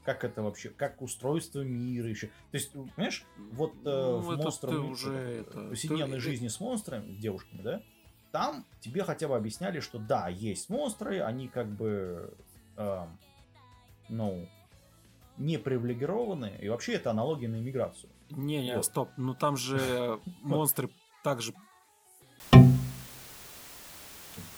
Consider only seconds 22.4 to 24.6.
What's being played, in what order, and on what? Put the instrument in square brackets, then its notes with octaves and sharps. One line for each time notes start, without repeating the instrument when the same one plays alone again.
[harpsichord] B1 C3 C4